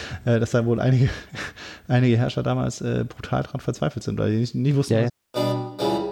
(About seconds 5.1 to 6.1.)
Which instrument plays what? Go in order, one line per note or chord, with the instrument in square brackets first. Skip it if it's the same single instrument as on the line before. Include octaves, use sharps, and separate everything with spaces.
[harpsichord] B2 G3 D4
C#2 C#3 E3 G3